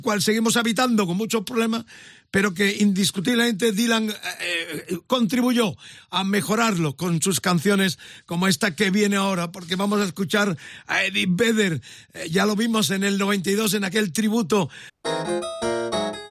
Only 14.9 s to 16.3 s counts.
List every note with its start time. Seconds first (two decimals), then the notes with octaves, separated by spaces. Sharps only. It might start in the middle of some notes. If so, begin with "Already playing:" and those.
15.05 D#3 E3 C4 G#4 A#4
15.25 G#3 F4 C5
15.42 E5 D#6
15.62 A#2 A#3 E5 F5 G5 B5
15.92 G#2 F#3 G#4 D#5 E5 C#6
16.13 G#4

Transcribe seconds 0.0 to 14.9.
cual seguimos habitando con muchos problemas, pero que indiscutiblemente Dylan eh, eh, contribuyó a mejorarlo con sus canciones como esta que viene ahora, porque vamos a escuchar a Eddie Vedder, eh, ya lo vimos en el 92 en aquel tributo